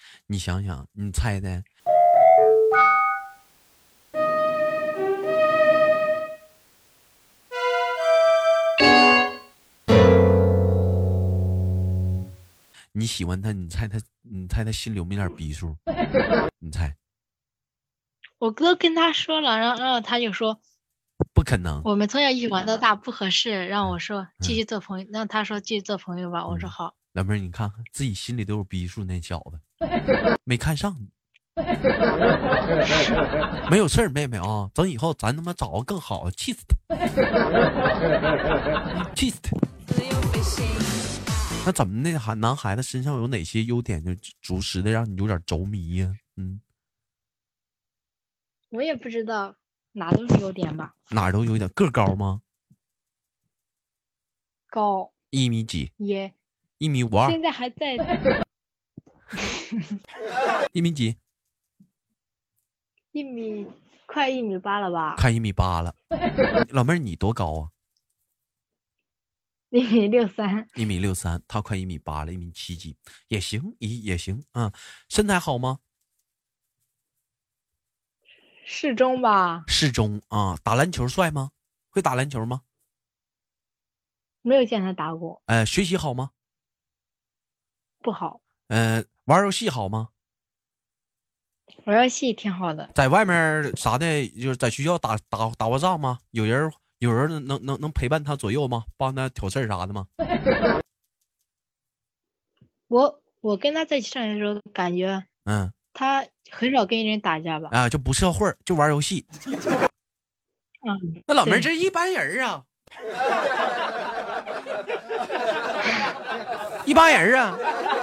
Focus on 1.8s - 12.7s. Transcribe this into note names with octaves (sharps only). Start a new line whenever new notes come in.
D#5 F5
E5 F#5
A4
G5 D#6 F#6 C#7
D#5
G4
D#5
B4 F5
E5 D6 G6
B3 D4 G#4 C#5 F#5 C6
F#2 A3 A#3 C4 B4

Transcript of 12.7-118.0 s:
你喜欢他，你猜他，你猜他心里有没有点逼数？你猜？我哥跟他说了，然后然后他就说，不可能。我们从小一起玩到大，不合适，让我说继续做朋友。让他说继续做朋友吧。我说好。老妹儿，你看看自己心里都有逼数，那小子没看上你。没有事儿，妹妹啊，等以后咱他妈找个更好的，气死他，气死他。那怎么那孩男孩子身上有哪些优点，就着实的让你有点着迷呀？嗯，我也不知道，哪都是优点吧？哪都有点，个高吗？高，一米几？耶一米五二。现在还在。一米几？一米快一米八了吧？快一米八了，老妹儿你多高啊？一米六三。一米六三，他快一米八了，一米七几也行，也也行啊。身材好吗？适中吧。适中啊，打篮球帅吗？会打篮球吗？没有见他打过。呃，学习好吗？不好。呃，玩游戏好吗？玩游戏挺好的，在外面啥的，就是在学校打打打过仗吗？有人有人能能能陪伴他左右吗？帮他挑事啥的吗？我我跟他在一起上学的时候，感觉嗯，他很少跟人打架吧？啊，就不社会，就玩游戏。嗯，那老妹儿这一般人啊，一般人啊。